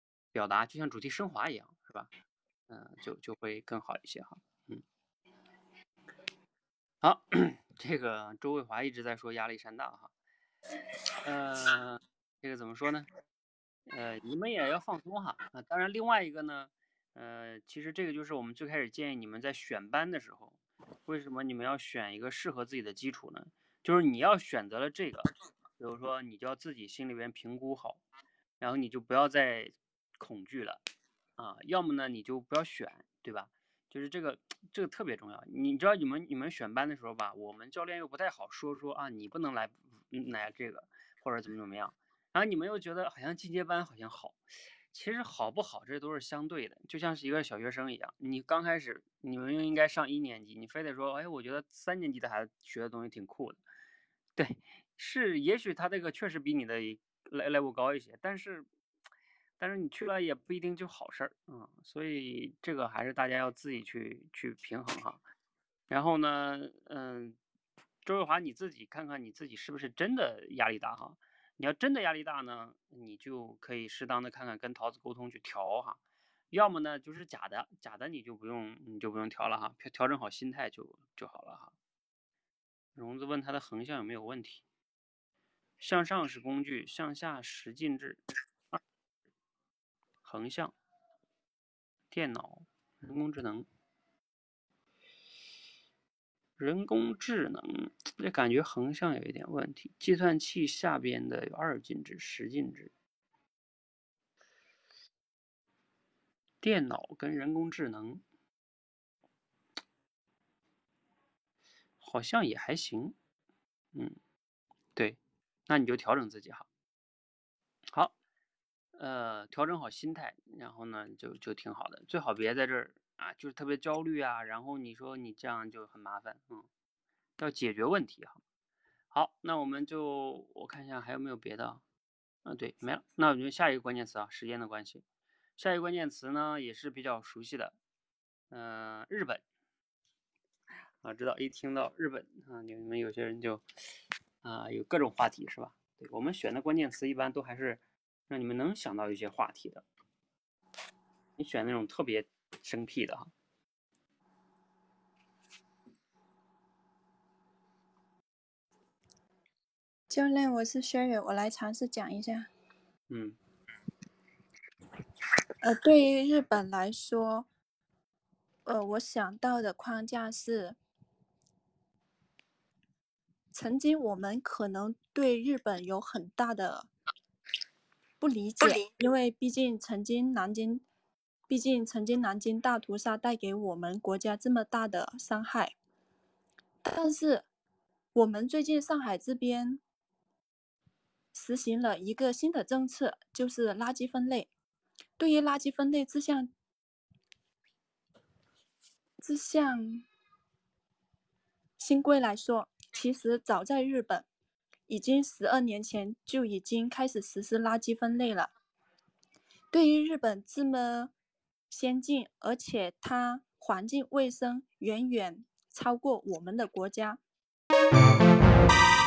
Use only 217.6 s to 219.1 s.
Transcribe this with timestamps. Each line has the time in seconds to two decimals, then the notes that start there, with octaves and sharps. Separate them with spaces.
217.70 D#4 C#5
217.91 A2 C3 D6 C#7
218.20 F3 A3
218.40 G#1 C#2 F#2 A#2 F3
218.69 A#5 B5 D6 D#6 G6 B6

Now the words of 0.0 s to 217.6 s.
表达就像主题升华一样，是吧？嗯，就就会更好一些哈。嗯，好，这个周卫华一直在说压力山大哈。呃，这个怎么说呢？呃，你们也要放松哈。啊，当然另外一个呢，呃，其实这个就是我们最开始建议你们在选班的时候，为什么你们要选一个适合自己的基础呢？就是你要选择了这个。比如说，你就要自己心里边评估好，然后你就不要再恐惧了啊。要么呢，你就不要选，对吧？就是这个，这个特别重要。你知道，你们你们选班的时候吧，我们教练又不太好说说啊，你不能来来这个，或者怎么怎么样。然后你们又觉得好像进阶班好像好，其实好不好这都是相对的，就像是一个小学生一样。你刚开始你们又应该上一年级，你非得说，哎，我觉得三年级的孩子学的东西挺酷的，对。是，也许他这个确实比你的 level 高一些，但是，但是你去了也不一定就好事儿啊，所以这个还是大家要自己去去平衡哈。然后呢，嗯，周卫华你自己看看你自己是不是真的压力大哈？你要真的压力大呢，你就可以适当的看看跟桃子沟通去调哈，要么呢就是假的，假的你就不用你就不用调了哈，调调整好心态就就好了哈。荣子问他的横向有没有问题？向上是工具，向下十进制，横向，电脑，人工智能，人工智能，这感觉横向有一点问题。计算器下边的有二进制、十进制，电脑跟人工智能，好像也还行，嗯，对。那你就调整自己哈，好，呃，调整好心态，然后呢，就就挺好的。最好别在这儿啊，就是特别焦虑啊。然后你说你这样就很麻烦，嗯，要解决问题哈。好，那我们就我看一下还有没有别的，啊，对，没了。那我们下一个关键词啊，时间的关系，下一个关键词呢也是比较熟悉的，嗯，日本啊，知道一听到日本啊，你们有些人就。啊，有各种话题是吧？对我们选的关键词一般都还是让你们能想到一些话题的。你选那种特别生僻的哈。教练，我是薛远，我来尝试讲一下。嗯。呃，对于日本来说，呃，我想到的框架是。曾经我们可能对日本有很大的不理解，因为毕竟曾经南京，毕竟曾经南京大屠杀带给我们国家这么大的伤害。但是我们最近上海这边实行了一个新的政策，就是垃圾分类。对于垃圾分类这项这项新规来说，其实早在日本，已经十二年前就已经开始实施垃圾分类了。对于日本这么先进，而且它环境卫生远远超过我们的国家，